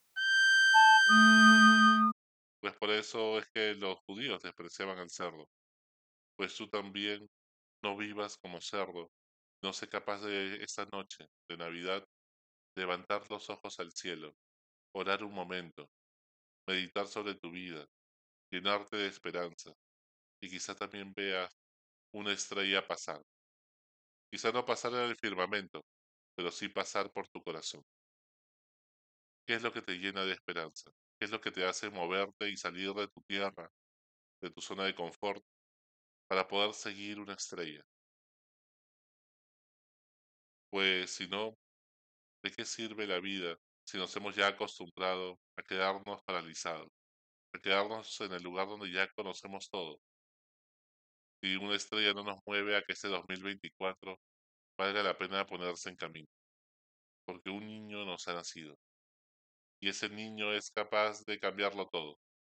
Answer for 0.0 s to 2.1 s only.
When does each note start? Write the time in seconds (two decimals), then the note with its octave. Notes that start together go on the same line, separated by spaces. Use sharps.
0.19 G6
0.73 A5
1.09 A3 D#6